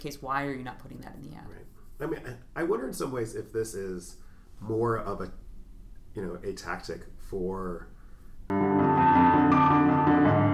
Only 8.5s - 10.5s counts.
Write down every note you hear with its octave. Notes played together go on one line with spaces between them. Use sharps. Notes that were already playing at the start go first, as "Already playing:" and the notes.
Already playing: G2
D3
F2
F2
F2
D3
F2 D6
D3
F2
D3
G#2